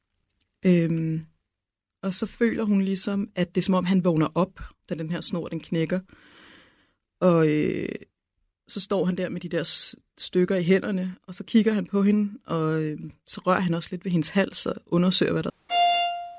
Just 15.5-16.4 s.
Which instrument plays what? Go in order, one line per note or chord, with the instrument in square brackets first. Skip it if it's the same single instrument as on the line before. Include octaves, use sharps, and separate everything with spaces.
[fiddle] F5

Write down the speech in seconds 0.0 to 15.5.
Øh, og så føler hun ligesom, at det er som om, han vågner op, da den her snor, den knækker. Og øh, så står han der med de der stykker i hænderne, og så kigger han på hende, og øh, så rører han også lidt ved hendes hals og undersøger, hvad der